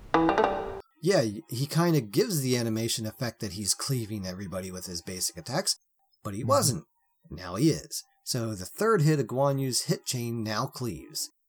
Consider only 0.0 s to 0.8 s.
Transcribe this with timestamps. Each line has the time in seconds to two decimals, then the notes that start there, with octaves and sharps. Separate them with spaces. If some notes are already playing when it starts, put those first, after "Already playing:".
0.14 E3
0.29 G3
0.38 A3
0.44 G3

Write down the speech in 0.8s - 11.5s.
yeah, he kind of gives the animation effect that he's cleaving everybody with his basic attacks, but he mm-hmm. wasn't. Now he is. So the third hit of Guan Yu's hit chain now cleaves,